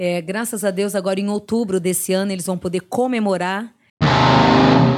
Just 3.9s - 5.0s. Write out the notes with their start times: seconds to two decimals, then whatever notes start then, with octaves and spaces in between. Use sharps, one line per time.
4.02 D#2 C3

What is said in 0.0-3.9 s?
É, graças a Deus, agora em outubro desse ano, eles vão poder comemorar